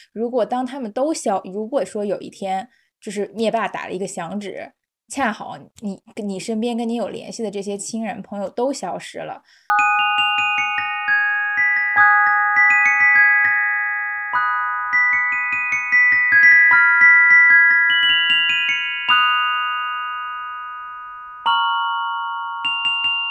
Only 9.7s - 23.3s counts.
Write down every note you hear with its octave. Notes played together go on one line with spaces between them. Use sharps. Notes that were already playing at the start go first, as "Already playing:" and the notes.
Already playing: G#5 D#6 F#6
D#7
F7
F7
D#7
C#7
A#6
G#6
B6
A#6
G#5 D#6 F#6 G#6
A#6
B6
D#7
C#7
B6
G#6
A#6
B5 D#6 F#6
B6
C#7
D#7
D#7
C#7
B6
A#6
G#6
B6
A#6
B5 F6 A#6
B6
B6
G#6
A#6
F#7
F#7
F7
F7
D#7
C#7
B5 D#6 F#6 F7
A#5 C#6 F6 F#7
F7
F7
F7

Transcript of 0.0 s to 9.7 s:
如果当他们都消，如果说有一天。就是灭霸打了一个响指，恰好你你身边跟你有联系的这些亲人朋友都消失了，